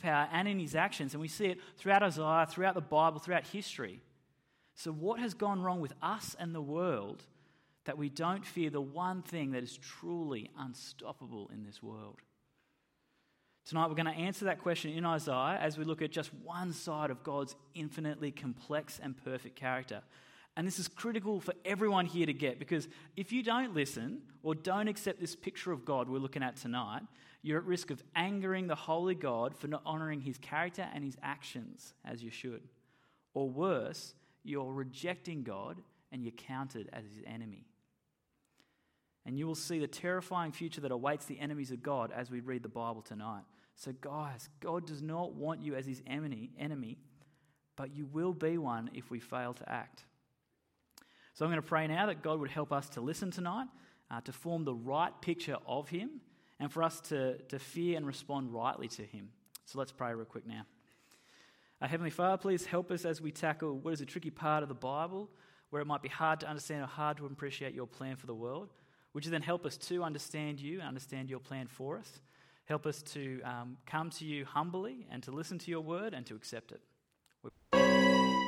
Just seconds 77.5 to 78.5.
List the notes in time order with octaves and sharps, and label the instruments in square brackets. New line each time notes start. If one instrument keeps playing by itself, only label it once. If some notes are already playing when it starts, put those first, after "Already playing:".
[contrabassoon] C2 [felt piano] C5 [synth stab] C#5 [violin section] B5